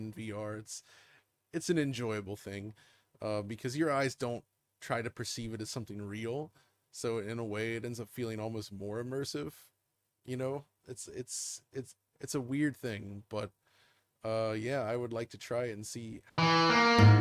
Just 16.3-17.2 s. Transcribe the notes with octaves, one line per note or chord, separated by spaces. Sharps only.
E3
A#3
G#2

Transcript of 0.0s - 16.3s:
in vr it's it's an enjoyable thing uh, because your eyes don't try to perceive it as something real. So in a way it ends up feeling almost more immersive you know? It's it's it's it's a weird thing but uh yeah i would like to try it and see